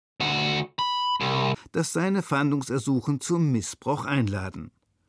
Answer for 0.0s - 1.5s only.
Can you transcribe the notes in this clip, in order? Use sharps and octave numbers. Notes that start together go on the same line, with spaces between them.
D2 F#4
B5
C2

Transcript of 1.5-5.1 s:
dass seine Fahndungsersuchen zum Missbrauch einladen.